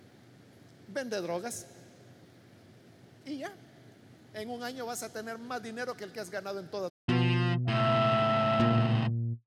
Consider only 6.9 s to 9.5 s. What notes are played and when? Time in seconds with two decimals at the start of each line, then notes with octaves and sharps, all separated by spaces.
7.09 B2 F3
7.68 C#2 A2 E5
8.60 A#2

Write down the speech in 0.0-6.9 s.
vende drogas y ya en un año vas a tener más dinero que el que has ganado en toda